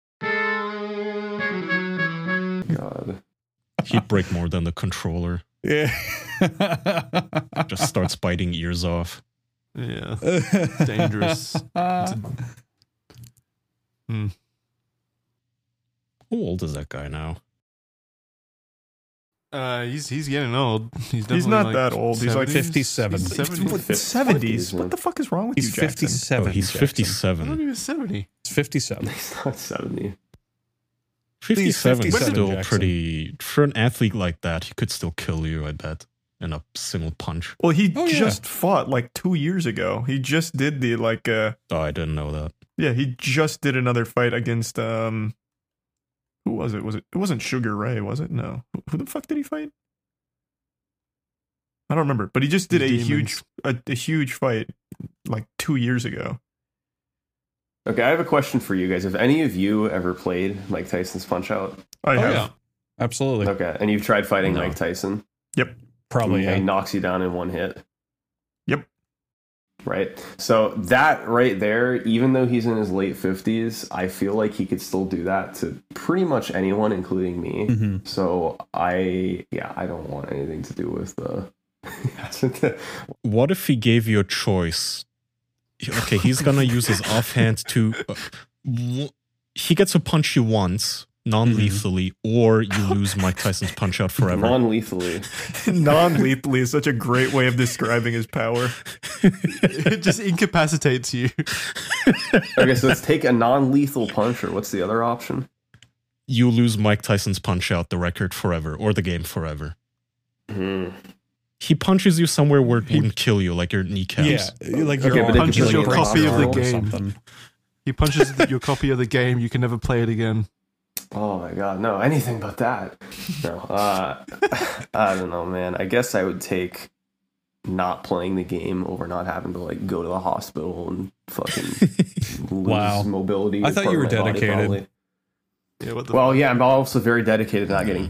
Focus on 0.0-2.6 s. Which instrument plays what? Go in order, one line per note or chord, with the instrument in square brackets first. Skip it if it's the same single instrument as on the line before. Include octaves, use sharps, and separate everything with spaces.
[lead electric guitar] G#3 [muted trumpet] A4
[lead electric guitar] G#3 [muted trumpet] C#5
[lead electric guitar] F#3
E3
[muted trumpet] C#5
[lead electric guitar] F#3
[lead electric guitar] E3 [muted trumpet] C#5
[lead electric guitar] F#3 [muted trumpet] C#5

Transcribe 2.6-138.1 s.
Oh my god. He'd break more than the controller. Yeah. Just starts biting ears off. Yeah. Dangerous. Hmm. How old is that guy now? Uh, he's he's getting old. He's, He's not like that old. He's like 57. He's 70. What, 70s? What the fuck is wrong with He's you, Jackson? 57. Oh, he's Jackson. I thought 57. he was 70. He's 57. He's not 70. 57 is still Jackson. pretty. For an athlete like that, he could still kill you, I bet, in a single punch. Well, he Oh, yeah. just fought like two years ago. He just did the like uh Oh, I didn't know that. yeah, he just did another fight against um who was it? Was it it wasn't Sugar Ray, was it? No. Who- Who the fuck did he fight? I don't remember, but he just did a Demons. huge a, a huge fight like 2 years ago. Okay, I have a question for you guys. Have any of you ever played Mike Tyson's Punch Out? I Oh, have. yeah. Absolutely. Okay, and you've tried fighting No. Mike Tyson? Probably, yeah. knocks you down in one hit. Yep. Right. So that right there, even though he's in his late fifties, I feel like he could still do that to pretty much anyone, including me. Mhm. So I, yeah, I don't want anything to do with the. What if he gave you a choice? Okay, he's gonna use his offhand to. Uh, he gets to punch you once, non lethally, or you lose Mike Tyson's punch out forever. non-lethally. Non-lethally is such a great way of describing his power. it just incapacitates you. Okay, so let's take a non-lethal punch, or what's the other option? you lose Mike Tyson's punch out, the record forever, or the game forever. Hmm. He punches you somewhere where it wouldn't kill you, like your kneecaps. Yeah, like Okay, your but arm if you could be punches your like copy of the game. He punches your copy of the game. You can never play it again. Oh my god, no, anything but that. No, uh, I don't know, man. I guess I would take not playing the game over not having to like go to the hospital and fucking lose Wow. mobility. I thought you were my body, dedicated. Probably. Yeah, what the Well, yeah, I'm also very dedicated to not getting mm.